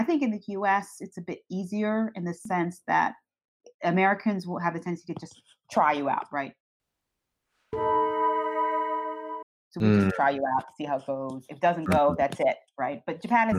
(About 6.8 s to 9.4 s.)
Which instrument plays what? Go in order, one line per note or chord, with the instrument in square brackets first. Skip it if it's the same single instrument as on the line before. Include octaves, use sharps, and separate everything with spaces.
[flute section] D#4 B5 [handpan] A4